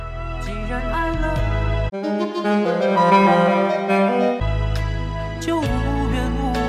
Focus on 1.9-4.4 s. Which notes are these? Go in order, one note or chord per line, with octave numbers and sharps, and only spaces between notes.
G3
G#3 D#4
F4
F4
G#3
G#4
F3 B4
G3 C5
F3 B5
G3 B5
F3 G5
G3 F5
D#5
G3 F5
B3
D#5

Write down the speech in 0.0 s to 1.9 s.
既然，